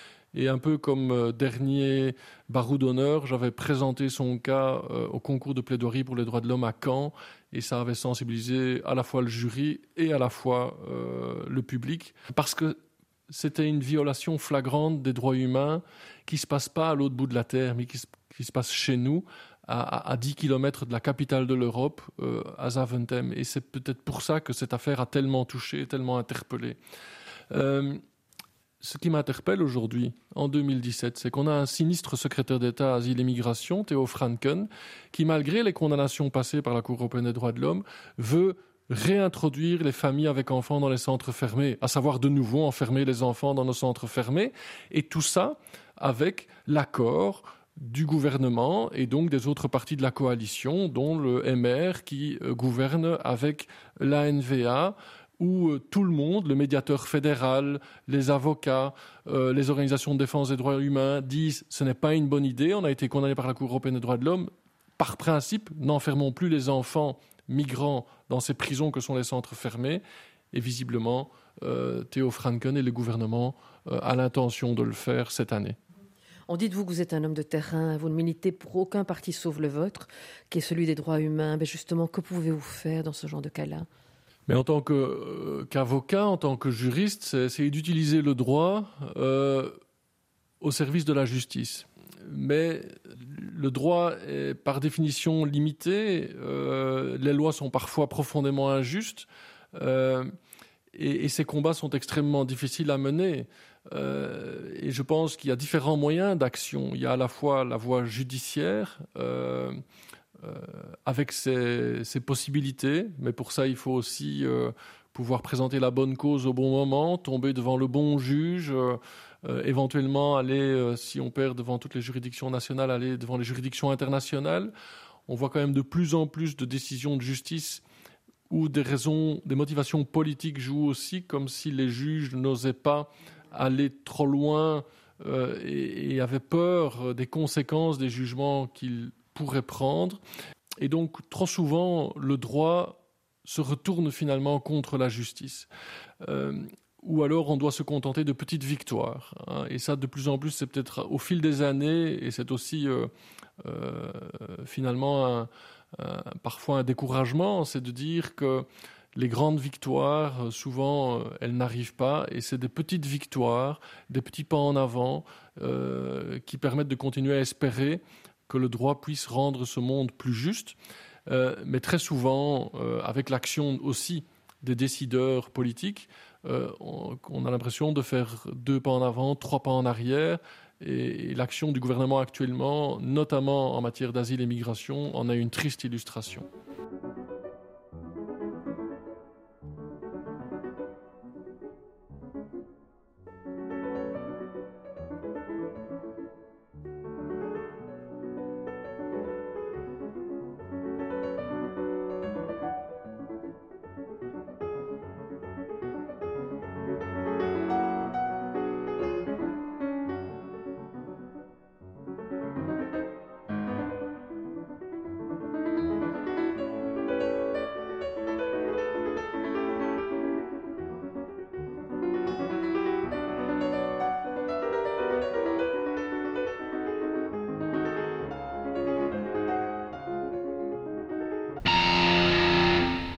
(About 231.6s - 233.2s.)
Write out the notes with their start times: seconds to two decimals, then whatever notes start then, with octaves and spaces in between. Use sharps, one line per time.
231.66 F2 A#5